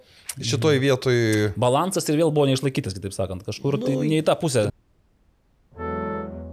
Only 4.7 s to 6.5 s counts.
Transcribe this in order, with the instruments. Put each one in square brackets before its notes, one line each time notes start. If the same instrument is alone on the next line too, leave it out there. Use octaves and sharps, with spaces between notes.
[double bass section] E2 F#3 G#3 [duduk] A4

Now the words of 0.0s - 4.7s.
šitoj vietoj... Balansas ir vėl buvo neišlaikytas, kitaip sakant, kažkur nu, tai ne į tą pusę.